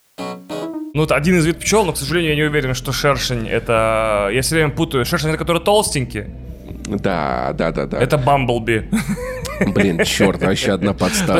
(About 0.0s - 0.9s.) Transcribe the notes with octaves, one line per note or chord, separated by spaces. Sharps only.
B1 B2 F#3 C#4
E2 C#3 G#3 D#4
E4
D#4